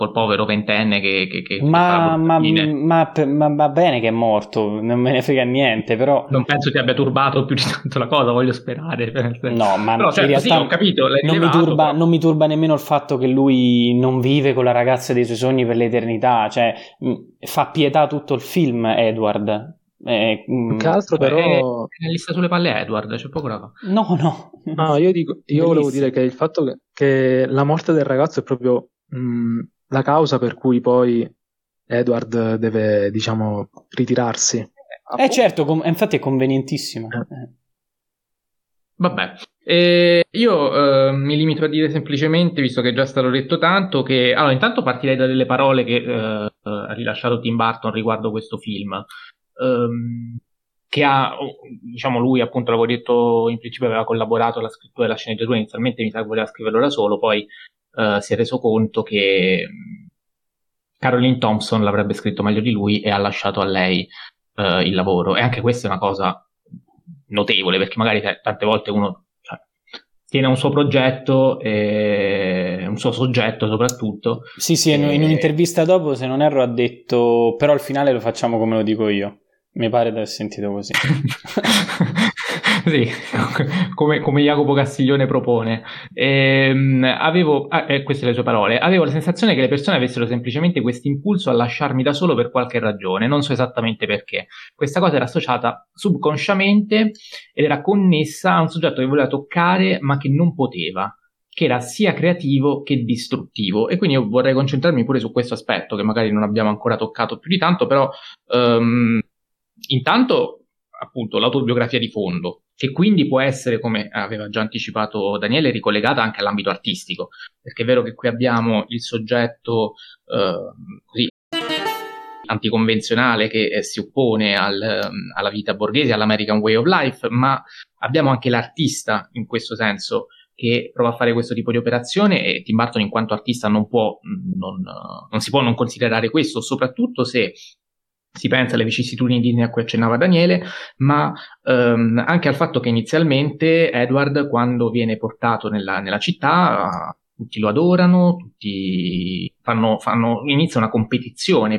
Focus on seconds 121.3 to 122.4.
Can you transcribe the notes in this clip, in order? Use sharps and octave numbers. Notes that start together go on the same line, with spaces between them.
E4
A#3
D#4
G3
A4